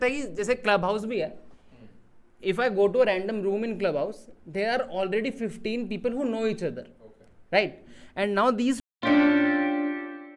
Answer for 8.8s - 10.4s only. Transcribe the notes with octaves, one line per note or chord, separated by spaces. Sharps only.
C#4 D4 F4 G4 A4